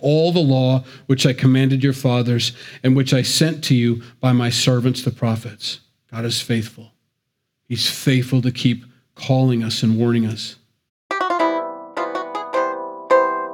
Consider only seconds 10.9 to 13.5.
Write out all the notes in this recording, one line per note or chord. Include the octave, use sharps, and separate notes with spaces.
G4
F#4
F4
C3 E3 G3 B3 E4
C3 E3 G3 B3 F4
F#4
G#4
C3 E3 G3 B3 C5
C3 E3 G3 B3 C5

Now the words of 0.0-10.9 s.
all the law which I commanded your fathers and which I sent to you by my servants, the prophets. God is faithful. He's faithful to keep calling us and warning us.